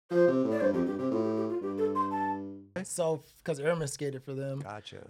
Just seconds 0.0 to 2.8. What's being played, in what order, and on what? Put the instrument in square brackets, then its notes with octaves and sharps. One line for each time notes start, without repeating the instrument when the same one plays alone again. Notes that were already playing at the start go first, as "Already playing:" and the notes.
[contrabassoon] F3 [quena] C5
[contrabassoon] C3
A2
[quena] D5
[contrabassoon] G2 [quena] C5
[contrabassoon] F2 [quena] G4
[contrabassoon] G2 [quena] G4
[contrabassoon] C3 [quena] G4
[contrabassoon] A2 [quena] F4
[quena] G4
G4
F4
[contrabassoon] G2 [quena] G4
[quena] A4
C6
A5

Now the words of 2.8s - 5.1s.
yeah. So because Irma skated for them. Gotcha.